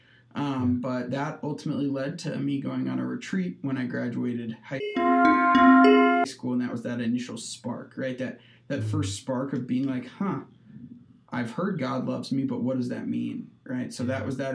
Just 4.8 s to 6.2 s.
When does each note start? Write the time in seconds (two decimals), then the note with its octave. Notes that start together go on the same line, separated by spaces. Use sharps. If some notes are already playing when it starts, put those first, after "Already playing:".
Already playing: G#4
4.96 C4 F4
5.25 D#4
5.55 C4
5.84 F4 G#4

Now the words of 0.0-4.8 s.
Um, but that ultimately led to me going on a retreat when i graduated high